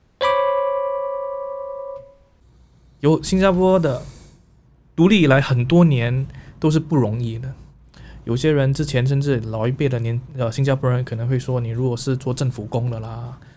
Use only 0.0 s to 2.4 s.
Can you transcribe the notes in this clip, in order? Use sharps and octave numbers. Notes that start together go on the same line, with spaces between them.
C5 C#5 B5 D6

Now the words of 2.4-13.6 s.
有新加坡的独立以来很多年都是不容易的。有些人之前甚至老一辈的年呃新加坡人可能会说，你如果是做政府工的啦，